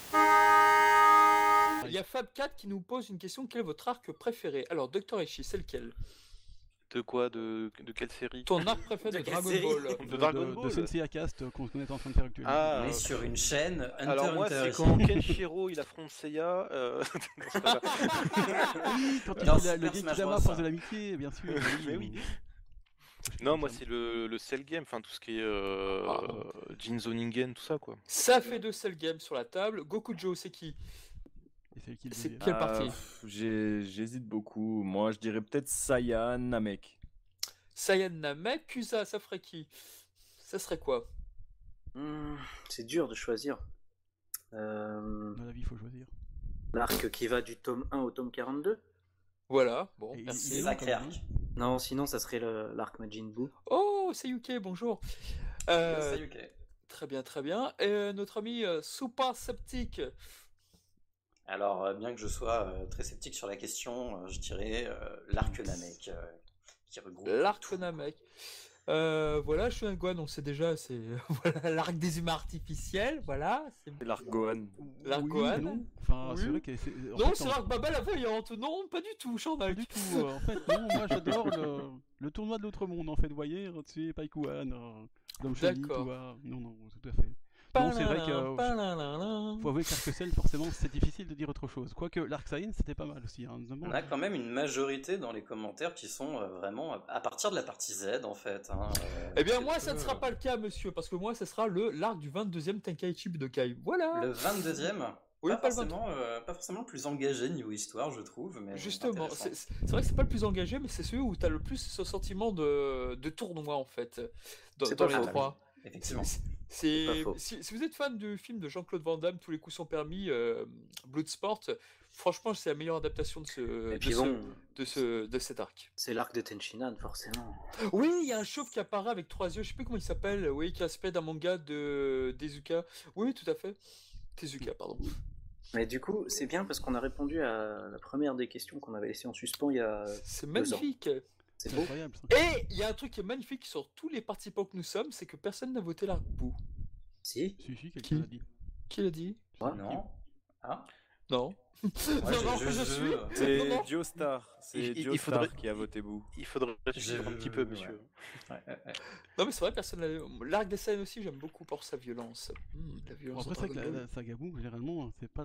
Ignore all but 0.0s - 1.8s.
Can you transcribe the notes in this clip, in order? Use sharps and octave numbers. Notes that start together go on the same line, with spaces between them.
D#4 G#4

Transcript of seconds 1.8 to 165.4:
Il y a Fab4 qui nous pose une question quel est votre arc préféré? Alors, Dr. Echi, c'est lequel? De quoi de, de quelle série Ton arc préféré de, Dragon Ball De Dragon de, Ball. de Sensei Cast qu'on qu'on est en train de faire actuellement. Ah, On est euh, sur une chaîne Hunter Alors moi, c'est quand Kenshiro il affronte Seiya. euh, non, c'est pas vrai. Oui, quand il fait le Bros. force de l'amitié, bien sûr. Mais oui. non, moi c'est le, le Cell Game, enfin tout ce qui est euh, Ah. Jinzo Ningen, tout ça quoi. Ça fait deux Cell Games sur la table. Gokujo, c'est qui? C'est qui le C'est deuxième quelle Euh, partie? J'hésite beaucoup. Moi, je dirais peut-être Saiyan Namek. Saiyan Namek, Kusa, ça ferait qui? Ça serait quoi? Hmm, c'est dur de choisir. Euh, Dans la vie, il faut choisir. L'arc qui va du tome 1 au tome 42 Voilà, bon, Et merci. Non, sinon, ça serait le- l'arc Majin Buu. Oh, c'est Yuke, bonjour. Euh, ok. très bien, très bien. Et euh, notre ami euh, Super Sceptique. Alors, euh, bien que je sois euh, très sceptique sur la question, euh, je dirais euh, l'arc Namek, euh, qui regroupe L'arc. Namek. Euh, voilà, je suis un Guan, on sait déjà, c'est voilà l'arc des humains artificiels, voilà. c'est- C'est l'arc Gohan. L'arc Oui, Gohan non. Enfin, Oui. c'est vrai que c'est. en Non, fait, c'est l'arc Baba la voyante. Non, pas du tout, Pas Jean-Marc. du tout. euh, en fait, non, moi j'adore le, le tournoi de l'autre monde. En fait, vous voyez, tu Paikuan, euh, Dom Shani, D'accord. tout va. Non, non, tout à fait. Non, c'est vrai que. Faut avouer qu'Arc-Cell, forcément, c'est difficile de dire autre chose. Quoique l'Arc c'était pas mal aussi. Hein. On a quand même une majorité dans les commentaires qui sont euh, vraiment à partir de la partie Z en fait. hein, euh, Eh bien, moi, ça ne sera pas le cas, monsieur, parce que moi, ça sera le l'arc du 22e Tenkaichi Budokai. Voilà. Le 22e Oui, pas, pas le forcément, euh, pas forcément le plus engagé niveau histoire, je trouve. Mais Justement, c'est vrai que c'est pas le plus engagé, mais c'est celui où tu as le plus ce sentiment de, de tournoi en fait. Dans, C'est dans les trois. Effectivement. C'est- si, si vous êtes fan du film de Jean-Claude Van Damme, tous les coups sont permis, euh, Bloodsport, franchement c'est la meilleure adaptation de ce, de, puis ce- bon, de ce de cet arc. c'est l'arc de Tenchinan, forcément. Oui, il y a un chauve qui apparaît avec trois yeux, je sais plus comment il s'appelle, oui, qui aspect d'un manga de Tezuka. Oui, tout à fait. Tezuka, pardon. Mais du coup, c'est bien parce qu'on a répondu à la première des questions qu'on avait laissées en suspens il y a. C'est Deux magnifique. C'est C'est beau. incroyable. ça. Et il y a un truc qui est magnifique sur tous les participants que nous sommes, c'est que personne n'a voté l'arc bout. Si Si, si, quelqu'un Qui l'a dit. Qui l'a dit? Ouais. Non. Ah. Non. Non, non, je, suis. C'est non. Joestar. C'est Joestar faudrait- qui a voté Bou. Il faudrait suivre un petit peu, monsieur. Ouais, ouais, ouais. Non mais c'est vrai, personne n'a... L'arc des scènes aussi, j'aime beaucoup pour sa violence. Hmm, la Bon, violence après, c'est vrai que la, la saga Boo, généralement, c'est pas